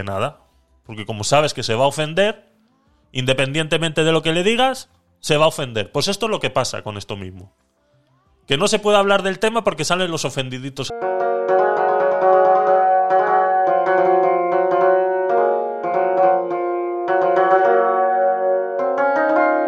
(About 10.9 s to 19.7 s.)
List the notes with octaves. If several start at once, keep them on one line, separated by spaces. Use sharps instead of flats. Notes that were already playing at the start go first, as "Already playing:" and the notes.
Already playing: A#3
F#3
A#3
F#3
G#3
F#3
G#3
F#3
G#3
F#3
G#3
F#3
G#3
F#3
F#3
G#3
F#3
F3
F#3
F3
F#3
F3
F#3
F3
F#3
A#3
G#3
F3
F#3
F#3
F3
F3
F#3
F3
F#3
F#3
A#3
C4
C#4
D#4
D#4
F4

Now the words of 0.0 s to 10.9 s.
nada. Porque como sabes que se va a ofender, independientemente de lo que le digas, se va a ofender. Pues esto es lo que pasa con esto mismo. Que no se puede hablar del tema porque salen los ofendiditos